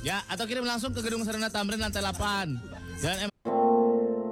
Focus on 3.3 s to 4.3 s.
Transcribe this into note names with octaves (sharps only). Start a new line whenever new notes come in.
A#2 A3 C4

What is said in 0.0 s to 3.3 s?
Ya, atau kirim langsung ke Gedung Sarana Tamrin lantai 8. Jalan